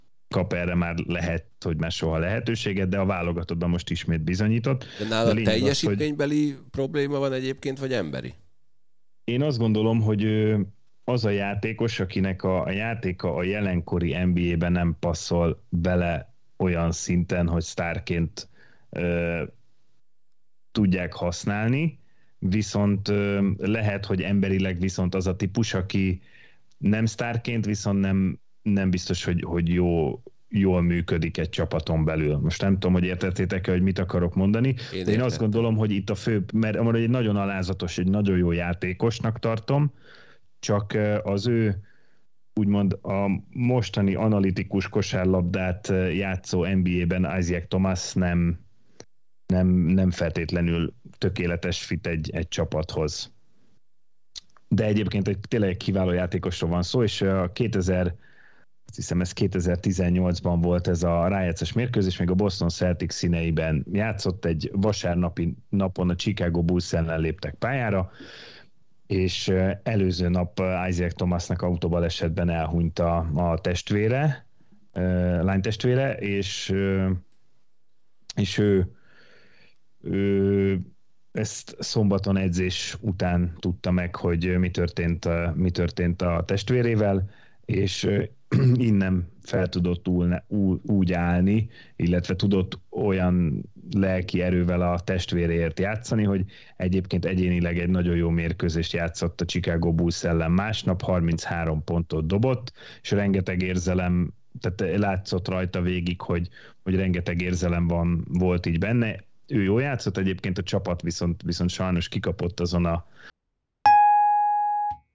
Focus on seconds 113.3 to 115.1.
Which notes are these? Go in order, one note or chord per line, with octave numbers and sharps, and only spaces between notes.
G#5